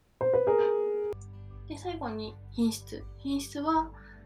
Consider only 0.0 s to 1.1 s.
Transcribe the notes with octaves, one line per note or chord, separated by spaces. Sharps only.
C5
B4
G#4 A#4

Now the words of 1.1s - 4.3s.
で、最後に品質。品質は、